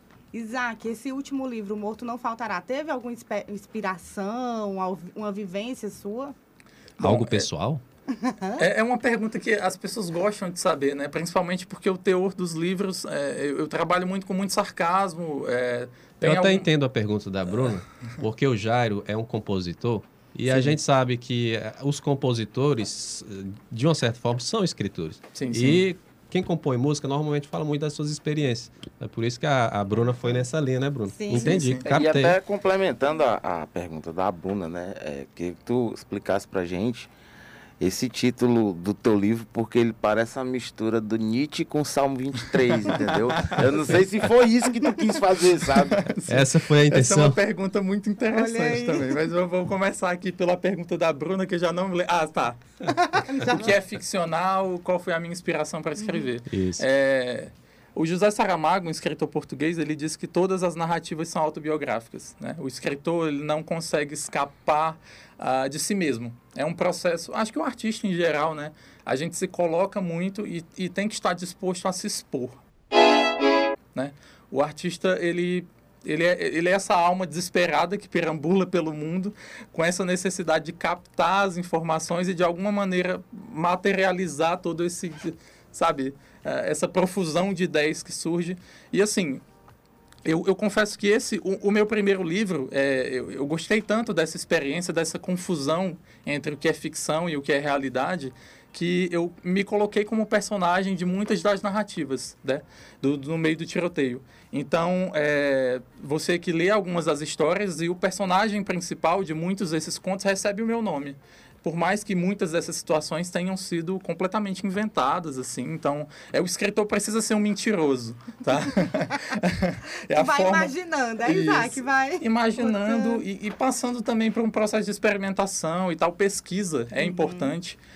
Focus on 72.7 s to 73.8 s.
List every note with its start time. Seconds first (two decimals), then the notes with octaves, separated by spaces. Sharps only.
72.93 B3 D4 F4 G#4 E5
73.40 C#4 E4 G#4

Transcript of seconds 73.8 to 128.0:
Né? O artista ele ele é, ele é essa alma desesperada que perambula pelo mundo com essa necessidade de captar as informações e de alguma maneira materializar todo esse, sabe, eh, essa profusão de ideias que surge. E assim, eu, eu confesso que esse, o, o meu primeiro livro, é, eu, eu gostei tanto dessa experiência, dessa confusão entre o que é ficção e o que é realidade, que eu me coloquei como personagem de muitas das narrativas, né, do, do- no meio do tiroteio. Então, é, você que lê algumas das histórias e o personagem principal de muitos desses contos recebe o meu nome. Por mais que muitas dessas situações tenham sido completamente inventadas, assim, então, é o escritor precisa ser um mentiroso, tá? é a vai forma- imaginando, é Isaac, vai. imaginando e, e passando também por um processo de experimentação e tal, pesquisa é importante.